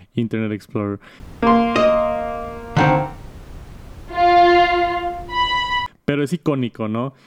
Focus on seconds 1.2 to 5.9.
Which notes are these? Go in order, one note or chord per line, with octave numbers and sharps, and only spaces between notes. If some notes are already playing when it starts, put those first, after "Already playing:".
A#3 C6
D#5
D3 D#3 C4
F4
B5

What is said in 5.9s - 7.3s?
Pero es icónico, ¿no?